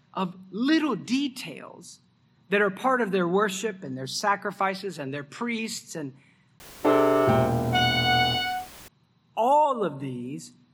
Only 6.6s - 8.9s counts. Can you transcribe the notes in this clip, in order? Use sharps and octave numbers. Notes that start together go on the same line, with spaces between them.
C3 D4 G#4 A4
E1 A#2 G5
F#5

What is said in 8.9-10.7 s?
all of these